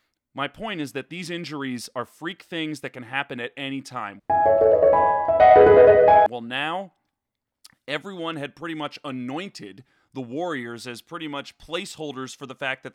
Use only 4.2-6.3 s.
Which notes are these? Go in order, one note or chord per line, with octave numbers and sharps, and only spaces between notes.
E5 G#5
C#5 E5
A4 C#5
B4 D#5
C#5 E5
G#5 B5
E5
D#5 F#5
G#4 B4
G#4 B4
B4 D#5
B4 D#5
E5 G#5